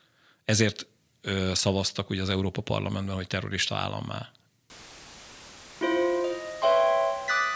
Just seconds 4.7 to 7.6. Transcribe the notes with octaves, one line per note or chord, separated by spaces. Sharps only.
E4 F4 C5
D#5
B4 C#5 E5 G5 C6
D6 D#6 F#6 A6 B6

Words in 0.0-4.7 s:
Ezért szavaztak ugye az Európa Parlamentben, hogy terrorista állammá